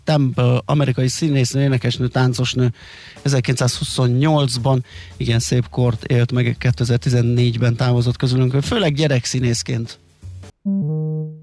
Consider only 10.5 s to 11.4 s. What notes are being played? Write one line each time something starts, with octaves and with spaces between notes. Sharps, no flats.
G3
D3
D#3